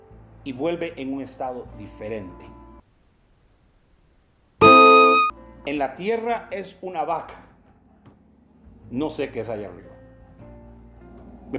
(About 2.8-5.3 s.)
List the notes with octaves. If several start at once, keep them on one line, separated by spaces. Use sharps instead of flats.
C4 E4 A4 D#6